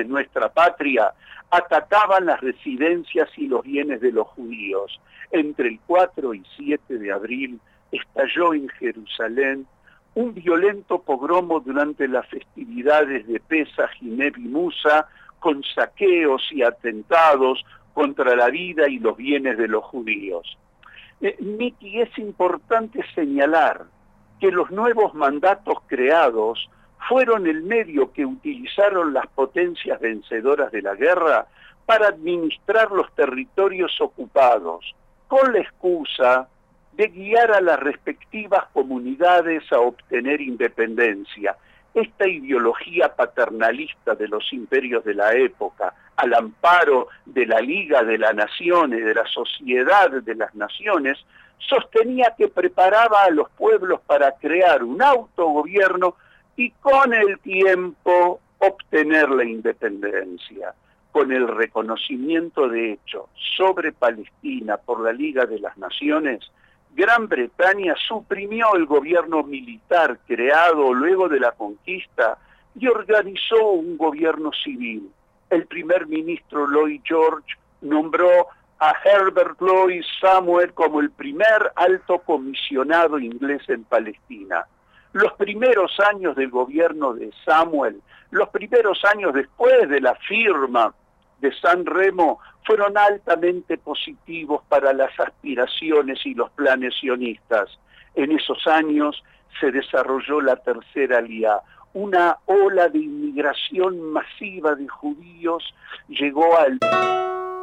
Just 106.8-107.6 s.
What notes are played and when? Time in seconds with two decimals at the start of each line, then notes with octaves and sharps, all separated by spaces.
106.82 E5
106.92 F#4
107.02 F#5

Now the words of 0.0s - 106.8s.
en nuestra patria, atacaban las residencias y los bienes de los judíos. Entre el 4 y 7 de abril estalló en Jerusalén un violento pogromo durante las festividades de Pesach y Musa, con saqueos y atentados contra la vida y los bienes de los judíos. Eh, Miki, es importante señalar que los nuevos mandatos creados fueron el medio que utilizaron las potencias vencedoras de la guerra para administrar los territorios ocupados, con la excusa de guiar a las respectivas comunidades a obtener independencia. Esta ideología paternalista de los imperios de la época, al amparo de la Liga de las Naciones, de la Sociedad de las Naciones, sostenía que preparaba a los pueblos para crear un autogobierno y con el tiempo obtener la independencia. Con el reconocimiento de hecho sobre Palestina por la Liga de las Naciones, Gran Bretaña suprimió el gobierno militar creado luego de la conquista y organizó un gobierno civil. El primer ministro Lloyd George nombró a Herbert Lloyd Samuel como el primer alto comisionado inglés en Palestina. Los primeros años del gobierno de Samuel, los primeros años después de la firma de San Remo, fueron altamente positivos para las aspiraciones y los planes sionistas. En esos años se desarrolló la tercera lía, una ola de inmigración masiva de judíos llegó al